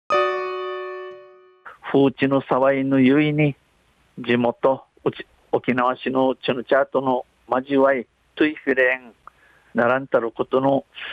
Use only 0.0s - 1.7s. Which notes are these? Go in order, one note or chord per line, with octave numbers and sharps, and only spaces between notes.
F#4 D5 D#6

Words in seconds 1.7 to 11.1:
風知の騒いのゆいに地元沖縄市のチュヌチャートの交わいトゥイフィレンならんたることの